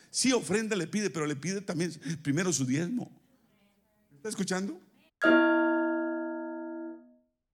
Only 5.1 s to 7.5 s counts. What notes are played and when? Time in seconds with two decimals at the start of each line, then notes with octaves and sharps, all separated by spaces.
5.22 B3 E4 D#5 F6 G#6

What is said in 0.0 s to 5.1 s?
Sí, ofrenda le pide, pero le pide también primero su diezmo. ¿Está escuchando?